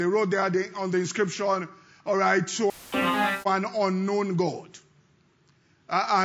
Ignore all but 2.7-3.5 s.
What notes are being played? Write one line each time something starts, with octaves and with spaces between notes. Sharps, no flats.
G3 C4
F3
G#3
G3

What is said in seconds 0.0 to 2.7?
wrote there on the inscription, alright, to